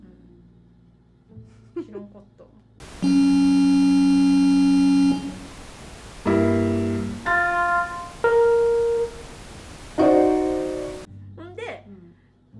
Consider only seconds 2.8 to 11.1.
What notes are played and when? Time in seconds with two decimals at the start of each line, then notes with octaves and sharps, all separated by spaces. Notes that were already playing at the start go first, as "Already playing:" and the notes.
3.03 F#3 C#4
6.26 G2 A#3 E4
7.26 F4 A6
8.24 A#4
9.98 D#4 F#4 C5 D5